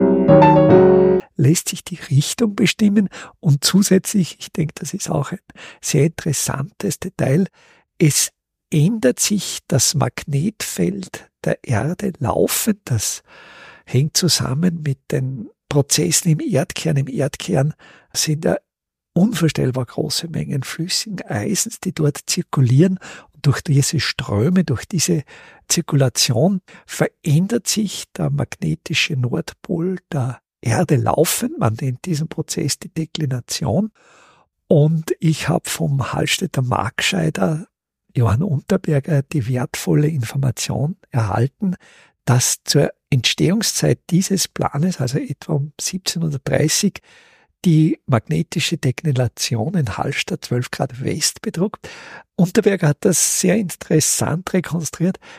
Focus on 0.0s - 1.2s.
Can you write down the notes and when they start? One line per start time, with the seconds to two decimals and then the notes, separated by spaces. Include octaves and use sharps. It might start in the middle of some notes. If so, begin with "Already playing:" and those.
Already playing: C2 C3 F#3
0.28 D#2 D#3 F#3 C#5
0.42 A5
0.56 C#5
0.69 C#2 C#3 F#3 F#4